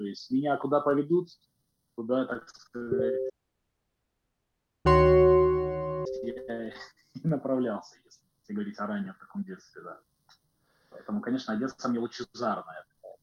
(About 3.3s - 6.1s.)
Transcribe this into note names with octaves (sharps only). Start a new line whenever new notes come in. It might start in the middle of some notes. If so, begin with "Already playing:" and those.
D2 D#3 F#4 C#5 C6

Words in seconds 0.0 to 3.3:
есть меня куда поведут, туда, так сказать,